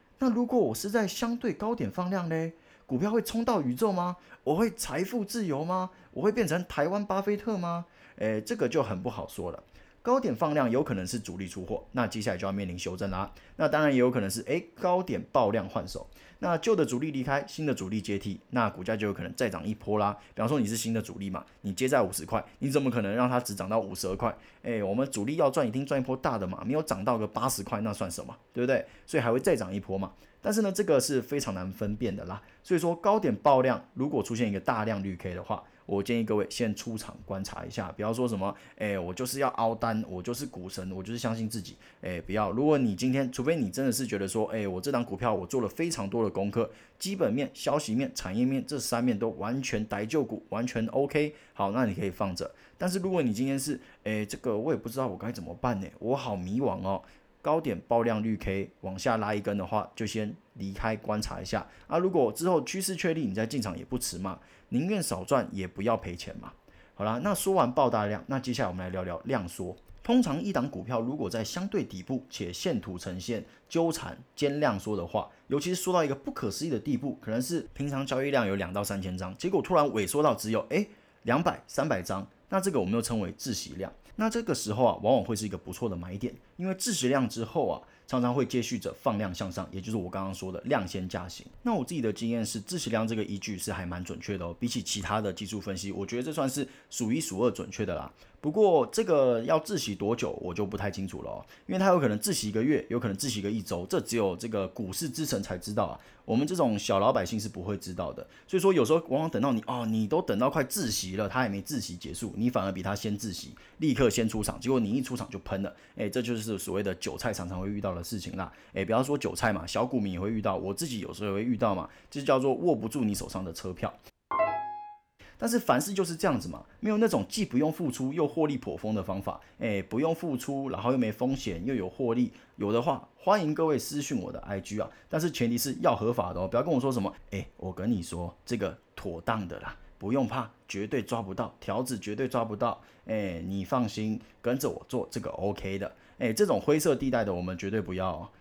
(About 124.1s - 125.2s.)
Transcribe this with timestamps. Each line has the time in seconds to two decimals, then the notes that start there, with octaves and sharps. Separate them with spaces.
124.31 C6
124.39 E5
124.47 G#5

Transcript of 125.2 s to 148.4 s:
但是凡事就是这样子嘛，没有那种既不用付出又获利颇丰的方法。哎，不用付出，然后又没风险，又有获利，有的话欢迎各位私讯我的 IG 啊，但是前提是要合法的哦，不要跟我说什么，哎，我跟你说这个妥当的啦，不用怕，绝对抓不到条子，绝对抓不到，哎，你放心，跟着我做这个 OK 的，哎，这种灰色地带的我们绝对不要哦。